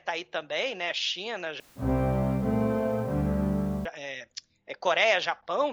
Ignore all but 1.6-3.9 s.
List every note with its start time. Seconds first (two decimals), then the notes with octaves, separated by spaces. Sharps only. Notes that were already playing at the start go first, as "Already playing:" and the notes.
1.78 C2 C3 G3 C4
2.41 A#2 A3 C4
3.04 D2 D3 G3